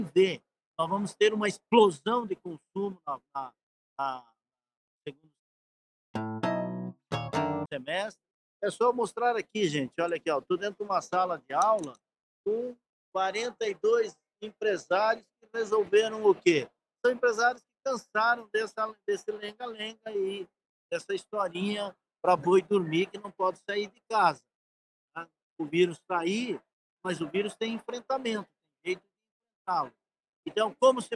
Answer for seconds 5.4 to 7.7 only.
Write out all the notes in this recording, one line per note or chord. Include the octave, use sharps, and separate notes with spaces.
A2
B2 F#3 D#4 E4 D#5 A5
D#2 A#2 C#5
F#2 D3 D#3 A#3 D4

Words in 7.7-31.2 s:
semestre. É só mostrar aqui, gente. Olha aqui, estou dentro de uma sala de aula com 42 empresários que resolveram o quê? São empresários que cansaram dessa, desse lenga-lenga aí, dessa historinha para boi dormir que não pode sair de casa. Tá? O vírus está aí, mas o vírus tem enfrentamento, tem jeito de enfrentá-lo. Então, como se